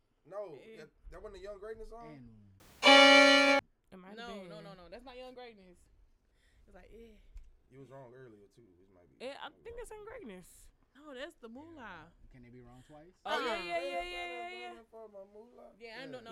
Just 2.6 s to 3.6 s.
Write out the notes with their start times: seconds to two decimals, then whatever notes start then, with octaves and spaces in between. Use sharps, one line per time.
2.83 C#4 D5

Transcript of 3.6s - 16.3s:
And It No, been. no, no, no. That's not Young Greatness. It's like, eh. You was wrong earlier too. This might be. I think that's Young Greatness. No, that's the Moolah. can they be wrong twice? Oh Uh-uh. yeah, yeah, yeah, yeah, yeah. Yeah, I don't know.